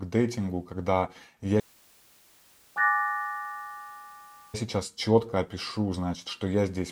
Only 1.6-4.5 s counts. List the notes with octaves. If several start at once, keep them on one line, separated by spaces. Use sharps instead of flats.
G#5 D6 F#6 A6 A#6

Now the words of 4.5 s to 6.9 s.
сейчас четко опишу, значит, что я здесь